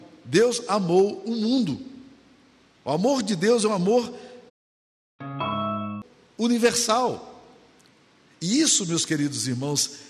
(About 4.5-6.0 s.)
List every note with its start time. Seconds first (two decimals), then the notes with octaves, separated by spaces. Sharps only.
5.20 C#3
5.40 G#2 E5 C#6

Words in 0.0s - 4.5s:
Deus amou o mundo. O amor de Deus é um amor